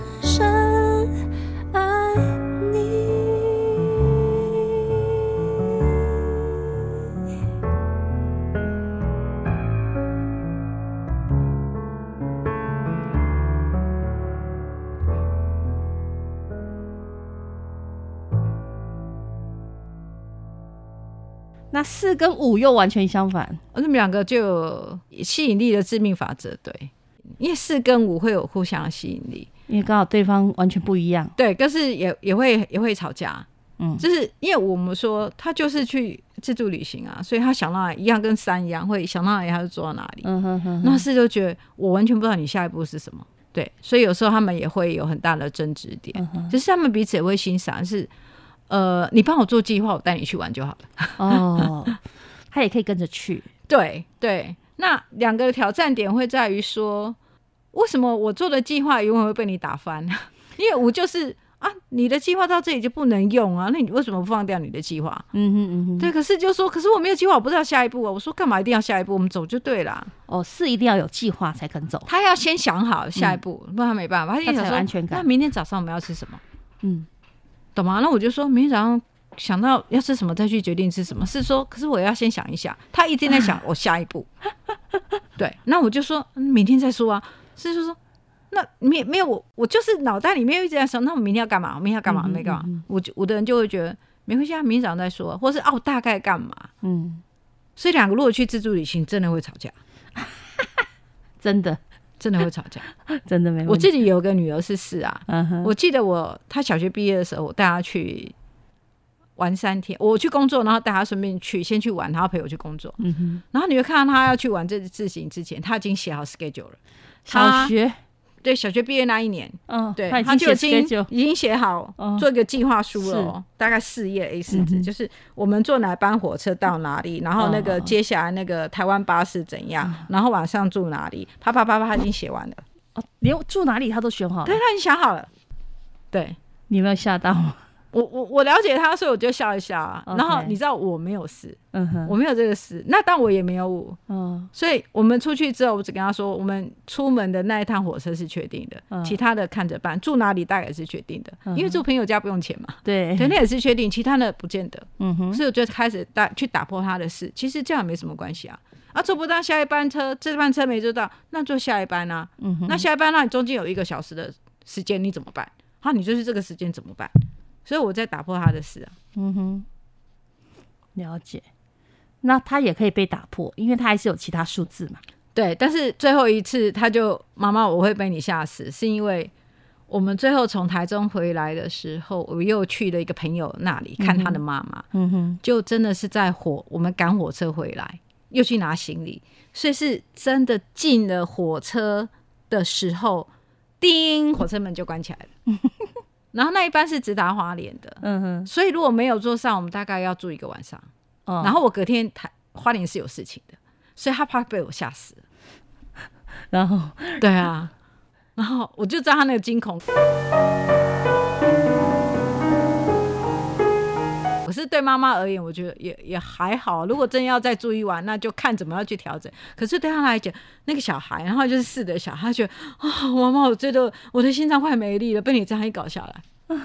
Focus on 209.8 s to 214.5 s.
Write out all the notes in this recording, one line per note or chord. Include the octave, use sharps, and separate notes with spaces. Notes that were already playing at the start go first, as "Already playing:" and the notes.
B4
F#1 D5
F#2 D#5
F#1 D5
F#1 B4
D#3 D4
B3
F#2
D4
F1 B3
D#4
F1 D4
F2 G#4
D#3 A#4
D#2 G#4
D#3 A#4
F#5